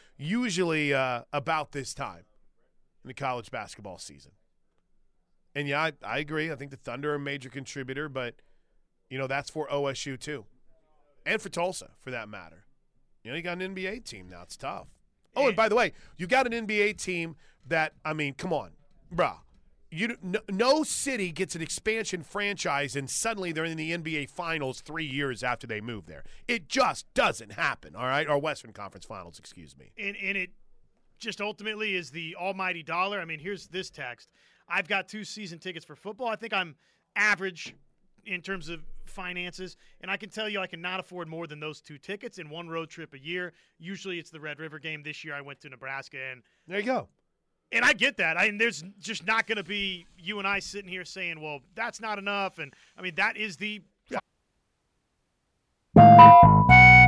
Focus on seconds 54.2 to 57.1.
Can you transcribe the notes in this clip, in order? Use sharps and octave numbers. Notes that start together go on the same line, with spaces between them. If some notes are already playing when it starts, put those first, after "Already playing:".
A2 D#3 G#3 F5
B5
G#1
B1 F#5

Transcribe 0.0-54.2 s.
usually uh, about this time in the college basketball season. And yeah, I, I agree. I think the Thunder are a major contributor, but you know that's for OSU too, and for Tulsa for that matter. You know, you got an NBA team now. It's tough. Oh, and by the way, you got an NBA team that I mean, come on, bruh. You no, no city gets an expansion franchise and suddenly they're in the NBA Finals three years after they move there. It just doesn't happen. All right, or Western Conference Finals, excuse me. and and it just ultimately is the almighty dollar. I mean, here's this text. I've got two season tickets for football. I think I'm average in terms of finances. And I can tell you, I cannot afford more than those two tickets in one road trip a year. Usually, it's the Red River game. This year, I went to Nebraska, and There you go. And I get that. I mean, there's just not going to be you and I sitting here saying, "Well, that's not enough." And I mean, that is the Yeah.